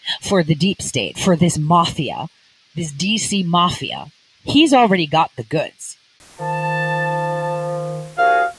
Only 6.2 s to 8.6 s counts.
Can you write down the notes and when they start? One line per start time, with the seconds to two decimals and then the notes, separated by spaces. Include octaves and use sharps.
6.39 D#3 F3 A5
8.18 C2 F#4 G#4 F5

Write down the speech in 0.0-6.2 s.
for the deep state, for this mafia, this DC mafia, he's already got the goods.